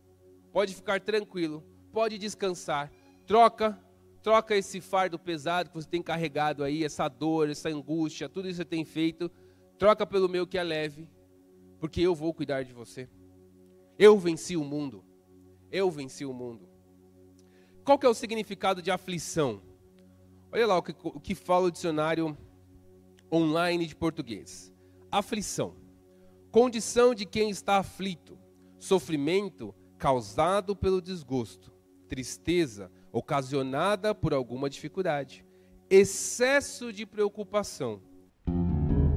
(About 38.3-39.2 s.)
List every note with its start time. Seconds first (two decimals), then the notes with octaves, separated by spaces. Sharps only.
38.47 F2
38.69 D2
38.89 F#1 D#2 C#3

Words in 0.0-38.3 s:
Pode ficar tranquilo, pode descansar, troca, troca esse fardo pesado que você tem carregado aí, essa dor, essa angústia, tudo isso que você tem feito, troca pelo meu que é leve, porque eu vou cuidar de você. Eu venci o mundo. Eu venci o mundo. Qual que é o significado de aflição? Olha lá o que, o que fala o dicionário online de português: aflição, condição de quem está aflito, sofrimento causado pelo desgosto, tristeza ocasionada por alguma dificuldade, excesso de preocupação,